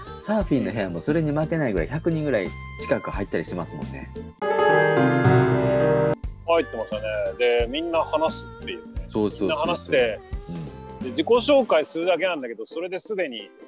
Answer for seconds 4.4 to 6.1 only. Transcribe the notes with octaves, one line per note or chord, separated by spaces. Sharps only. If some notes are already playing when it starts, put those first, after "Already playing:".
G3 G#4
A4
G#4
D#3 G4
C3 F4
C2 F#4
G3
D#3